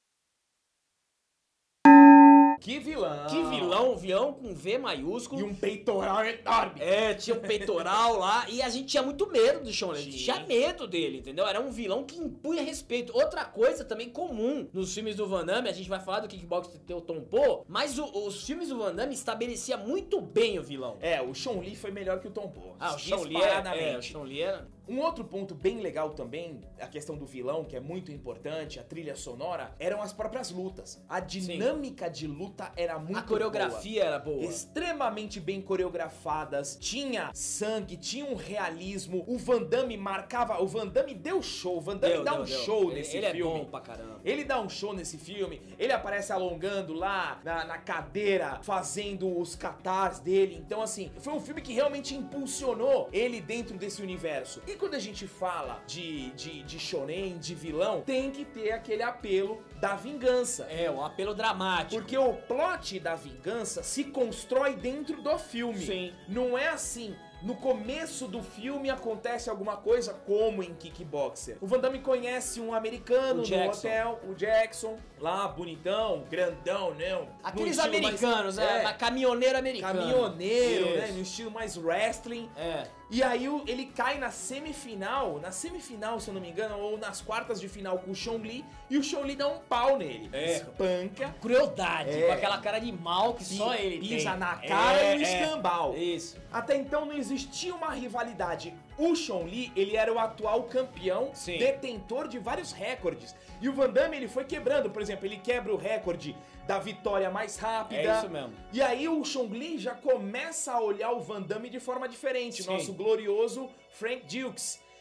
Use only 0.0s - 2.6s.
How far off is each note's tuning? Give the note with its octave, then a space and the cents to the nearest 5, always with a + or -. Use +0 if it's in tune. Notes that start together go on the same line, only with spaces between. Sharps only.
C#4 +30 A5 +35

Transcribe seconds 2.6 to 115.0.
Que vilão! Que vilão, vilão com V maiúsculo. E um peitoral enorme. É, tinha um peitoral lá e a gente tinha muito medo do. A gente Tinha. medo dele, entendeu? Era um vilão que impunha respeito. Outra coisa também comum nos filmes do Van Damme, a gente vai falar do Kickbox ter o Tom Poe, mas o- os filmes do Van Damme estabelecia muito bem o vilão. É, o Sean Lee foi melhor que o Tom Poe. Ah, o Shawn Lee é, é, o. Shawn Lee era... Um outro ponto bem legal também, a questão do vilão, que é muito importante, a trilha sonora, eram as próprias lutas. A dinâmica de luta era muito A coreografia era boa. boa. Extremamente bem coreografadas, tinha sangue, tinha um realismo. O Van Damme marcava, o Van Damme deu show, o Van Damme Deu, dá deu, um deu. show Ele- nesse ele é filme. bom pra caramba. Ele dá um show nesse filme, ele aparece alongando lá na, na cadeira, fazendo os catars dele. Então, assim, foi um filme que realmente impulsionou ele dentro desse universo. E quando a gente fala de, de, de shonen, de vilão, tem que ter aquele apelo da vingança. É, um apelo dramático. Porque o plot da vingança se constrói dentro do filme. Sim. Não é assim. No começo do filme acontece alguma coisa, como em Kickboxer. O Van Damme conhece um americano O no hotel, o Jackson, lá, bonitão, grandão, né? Aqueles mais- americanos, né? É, A caminhoneiro americano. caminhoneiro, né? No estilo mais wrestling. É. E aí ele cai na semifinal, na semifinal, se eu não me engano, ou nas quartas de final com o Sean Lee, e o Sean Lee dá um pau nele. É. Espanca. Crueldade, É. com aquela cara de mal que só ele pisa tem. na cara É, e no é. escambau. Isso. Até então não existia uma rivalidade. O Sean Lee, ele era o atual campeão, Sim. detentor de vários recordes. E o Van Damme, ele foi quebrando. Por exemplo, ele quebra o recorde da vitória mais rápida. É isso mesmo. E aí o Sean Lee já começa a olhar o Van Damme de forma diferente. Sim. Nosso glorioso Frank Dukes.